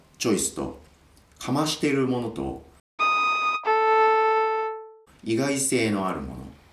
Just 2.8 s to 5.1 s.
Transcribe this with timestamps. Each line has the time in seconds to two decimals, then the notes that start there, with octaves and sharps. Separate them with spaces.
3.00 D#6
3.66 A4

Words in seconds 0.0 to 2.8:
チョイスと、かましてるものと